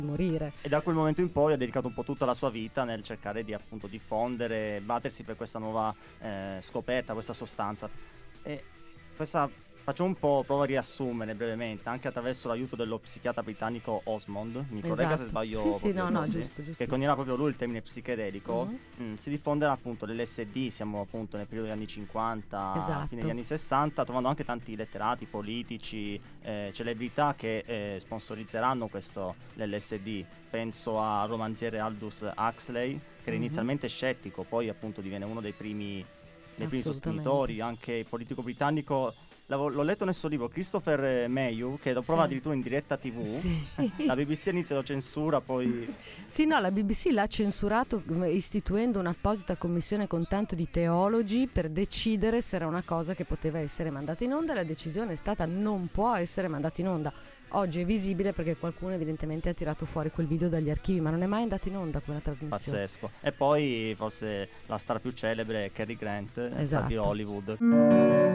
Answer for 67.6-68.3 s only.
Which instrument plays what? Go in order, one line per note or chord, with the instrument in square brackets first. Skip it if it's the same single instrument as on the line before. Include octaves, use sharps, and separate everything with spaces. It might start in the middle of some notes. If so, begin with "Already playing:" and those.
Already playing: [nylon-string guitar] A#3
D3
F#3
D3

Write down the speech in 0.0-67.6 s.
morire. E da quel momento in poi ha dedicato un po' tutta la sua vita nel cercare di appunto diffondere, battersi per questa nuova eh, scoperta, questa sostanza. E questa faccio un po', provo a riassumere brevemente, anche attraverso l'aiuto dello psichiatra britannico Osmond, mi corregga se Esatto. sbaglio. Sì, sì, no, no, così, giusto, giusto, Che coniera proprio lui il termine psichedelico. Mhm. Mm, si diffonderà appunto l'LSD, siamo appunto nel periodo degli anni 50, Esatto. fine degli anni 60, trovando anche tanti letterati, politici, eh, celebrità che eh, sponsorizzeranno questo l'LSD. Penso al romanziere Aldous Huxley, che era Mhm. inizialmente scettico, poi appunto diviene uno dei primi, dei primi sostenitori, anche il politico britannico. L'ho letto nel suo libro Christopher eh, Mayhew, che lo prova Sì. addirittura in diretta TV. Sì. La BBC inizia la censura, poi Sì, no, la BBC l'ha censurato mm, istituendo un'apposita commissione con tanto di teologi per decidere se era una cosa che poteva essere mandata in onda la decisione è stata non può essere mandata in onda. Oggi è visibile perché qualcuno evidentemente ha tirato fuori quel video dagli archivi, ma non è mai andato in onda come la trasmissione. pazzesco. E poi forse la star più celebre è Cary Grant, star Esatto. di Hollywood,